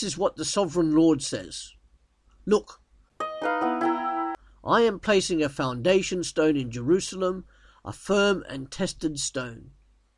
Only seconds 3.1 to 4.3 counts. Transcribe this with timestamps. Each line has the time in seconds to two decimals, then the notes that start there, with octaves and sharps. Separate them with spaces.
3.20 D#5
3.42 D#4 B4 F5
3.61 B3 E4
3.81 E4 G5 A#5